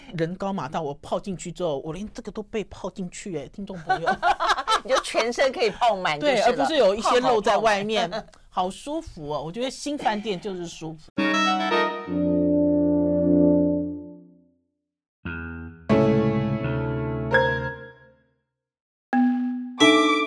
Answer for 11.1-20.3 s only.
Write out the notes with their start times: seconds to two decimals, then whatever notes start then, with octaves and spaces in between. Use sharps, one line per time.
11.18 C#3 G3 C#4 D#4 A#4 C#5
11.33 E5
11.47 F#5
11.59 E4 A4
11.71 A3 F4 A#4 D#5
12.06 F2 D4
15.25 E2
15.89 C#2 A2 C3 A3 C#4 E4
16.60 D2 C3
17.31 A#4 C5 G#6
19.13 B3
19.81 D4 D#4 A4 E5 D6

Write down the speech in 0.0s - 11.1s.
人高马大，我泡进去之后，我连这个都被泡进去哎，听众朋友，你就全身可以泡满，对，而不是有一些露在外面。好舒服哦，我觉得新饭店就是舒服。